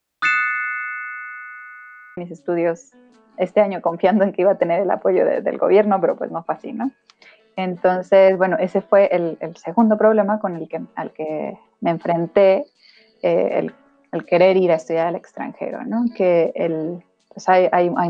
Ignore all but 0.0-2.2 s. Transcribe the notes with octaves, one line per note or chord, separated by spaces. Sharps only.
D#6 F#6 A6 C7 C#7 E7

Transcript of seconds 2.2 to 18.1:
mis estudios este año confiando en que iba a tener el apoyo del gobierno, pero pues no fue así, ¿no? Entonces, bueno, ese fue el, segundo problema con el que, al que me enfrenté, eh, el, querer ir a estudiar al extranjero, ¿no? Que el, pues hay, hay,